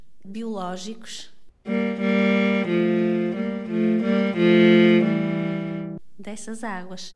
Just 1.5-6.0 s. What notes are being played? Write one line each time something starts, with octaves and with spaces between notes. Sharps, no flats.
G3 A#3
G3 A#3
F3 A3
G3 A#3
F3 A3
G3 A#3
F3 A3
E3 G3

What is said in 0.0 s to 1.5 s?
biológicos